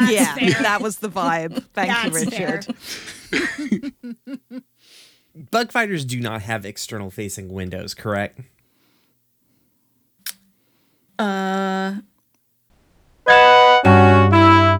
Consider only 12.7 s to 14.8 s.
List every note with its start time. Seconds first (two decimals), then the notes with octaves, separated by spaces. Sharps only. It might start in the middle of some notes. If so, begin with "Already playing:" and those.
13.28 B4 D#5 F#5 G#6 A6 E7
13.85 G2 C#4 F#4
14.33 E4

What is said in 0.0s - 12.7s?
That's yeah, fair. that was the vibe. Thank you, Richard. bug fighters do not have external facing windows, correct? Uh,